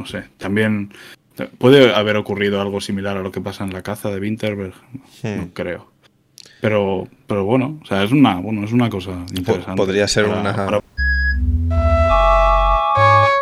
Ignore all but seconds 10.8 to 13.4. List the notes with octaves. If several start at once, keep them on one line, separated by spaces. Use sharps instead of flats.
C2 G#6
E2
C#2 E5
F#1 G#5 C#6 D6
G#2 C#5